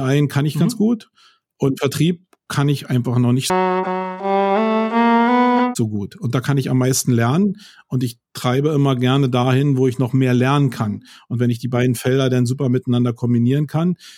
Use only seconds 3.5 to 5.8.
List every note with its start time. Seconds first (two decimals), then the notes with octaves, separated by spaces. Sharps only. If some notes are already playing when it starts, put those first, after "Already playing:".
Already playing: F#3
3.85 F#3
4.22 G3
4.57 A3
4.93 A#3
5.28 B3